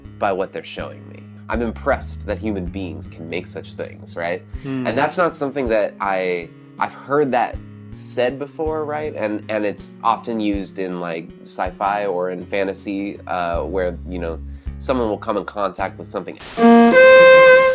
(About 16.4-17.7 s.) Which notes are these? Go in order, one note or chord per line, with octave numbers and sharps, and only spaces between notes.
A#3
C5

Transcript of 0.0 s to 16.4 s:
by what they're showing me. I'm impressed that human beings can make such things, right? Mm. And that's not something that I I've heard that said before, right? And and it's often used in like sci-fi or in fantasy, uh, where you know someone will come in contact with something